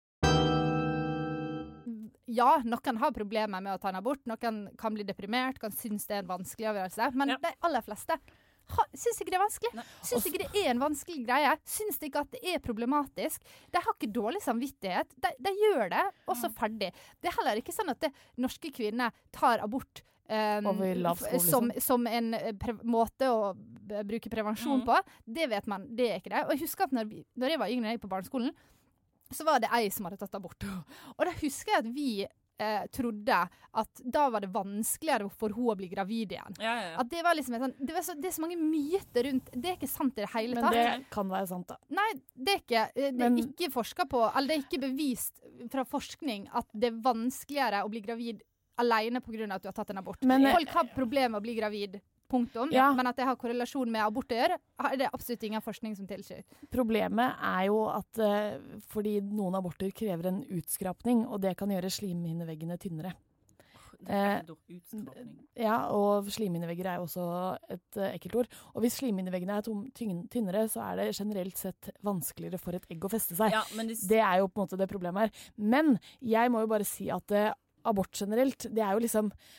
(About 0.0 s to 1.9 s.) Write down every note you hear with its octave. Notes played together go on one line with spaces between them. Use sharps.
D2 D#3 B3 G4 E6 G6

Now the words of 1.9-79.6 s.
ja, noen har problemer med å ta en abort, noen kan bli deprimert, kan synes det er en vanskelig avgjørelse, men de aller fleste syns ikke det er vanskelig. Syns ikke det er en vanskelig greie. Syns ikke at det er problematisk. De har ikke dårlig samvittighet. De, de gjør det, og så ferdig. Det er heller ikke sånn at det, norske kvinner tar abort um, som, som en eh, måte å bruke prevensjon Mm. på. Det vet man, det er ikke det. Og jeg husker at når, vi, når jeg var yngre, jeg på barneskolen, så var det ei som hadde tatt abort. Og da husker jeg at vi eh, trodde at da var det vanskeligere for henne å bli gravid igjen. Ja, ja, ja. At det var liksom en sånn det, var så, det er så mange myter rundt Det er ikke sant i det hele tatt. Men det kan være sant, da. Nei, det er ikke det er Men- ikke forska på, eller det er ikke bevist fra forskning at det er vanskeligere å bli gravid alene pga. at du har tatt en abort. Men, eh, Folk har problemer med å bli gravid, punktum. Ja. Men at det har korrelasjon med abort å gjøre, er det absolutt ingen forskning som tilsier. Problemet er jo at eh, fordi noen aborter krever en utskrapning, og det kan gjøre slimhinneveggene tynnere. Eh, ja, og slimhinnevegger er jo også et uh, ekkelt ord. Og hvis slimhinneveggene er tynnere, så er det generelt sett vanskeligere for et egg å feste seg. Ja, men det- det er jo på en måte det problemet her. Men jeg må jo bare si at uh, abort generelt, det er jo liksom